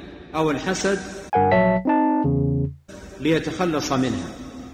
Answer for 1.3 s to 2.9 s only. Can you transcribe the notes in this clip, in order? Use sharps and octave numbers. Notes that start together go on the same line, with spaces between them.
G1 G2 A#4 F#5 G#5
A#1 F#3 C#5 E5 A5 B6
C4 D#4 A5
E2 C#3